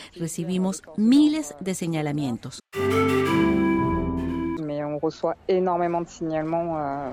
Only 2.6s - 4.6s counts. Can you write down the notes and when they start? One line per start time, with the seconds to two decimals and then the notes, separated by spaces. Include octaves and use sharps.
2.74 G2 D3 A3 C4 G4
2.91 A4
3.08 G4
3.25 D2 D3 G3 C4 E4
3.76 F1 E2 C3
4.18 F4
4.28 E4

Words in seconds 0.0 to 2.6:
Recibimos miles de señalamientos.